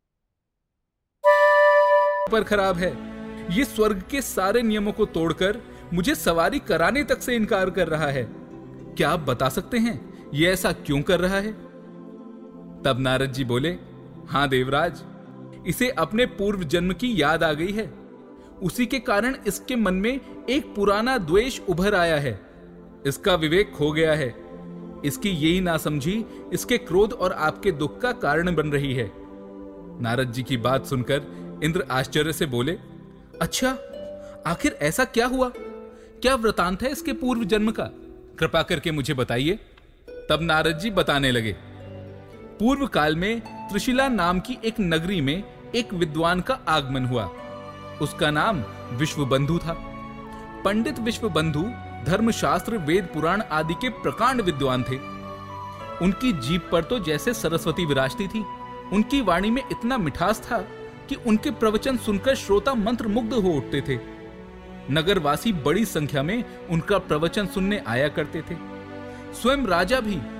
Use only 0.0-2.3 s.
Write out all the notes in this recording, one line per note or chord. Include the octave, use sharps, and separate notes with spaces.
D5 B5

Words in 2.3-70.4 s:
पर खराब है। ये स्वर्ग के सारे नियमों को तोड़कर मुझे सवारी कराने तक से इनकार कर रहा है। क्या आप बता सकते हैं यह ऐसा क्यों कर रहा है? तब नारद जी बोले, हाँ देवराज, इसे अपने पूर्व जन्म की याद आ गई है। उसी के कारण इसके मन में एक पुराना द्वेष उभर आया है। इसका विवेक खो गया है। इसकी यही ना समझी इसके क्रोध और आपके दुख का कारण बन रही है। नारद जी की बात सुनकर इंद्र आश्चर्य से बोले अच्छा आखिर ऐसा क्या हुआ? क्या वृतांत है इसके पूर्व जन्म का? कृपा करके मुझे बताइए। तब नारद जी बताने लगे। पूर्व काल में त्रिशिला नाम की एक नगरी में एक विद्वान का आगमन हुआ। उसका नाम विश्वबंधु था। पंडित विश्वबंधु धर्मशास्त्र, वेद, पुराण आदि के प्रकांड विद्वान थे। उनकी जीप पर तो जैसे सरस्वती विराजती थी, उनकी वाणी में इतना मिठास था कि उनके प्रवचन सुनकर श्रोता मंत्र मुग्ध हो उठते थे। नगरवासी बड़ी संख्या में उनका प्रवचन सुनने आया करते थे। स्वयं राजा भी